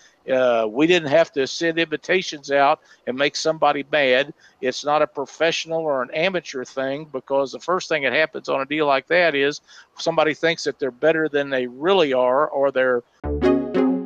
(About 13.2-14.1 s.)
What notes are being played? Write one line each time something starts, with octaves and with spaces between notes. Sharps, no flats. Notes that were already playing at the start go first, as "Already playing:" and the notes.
D2 D3
B3 C#4 F#4 G#4 D#5
F#3 C4 G#4